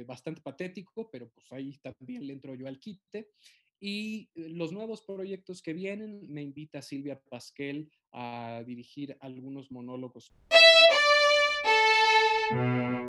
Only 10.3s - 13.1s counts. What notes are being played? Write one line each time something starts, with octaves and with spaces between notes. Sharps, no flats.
E5
D5
A4
B2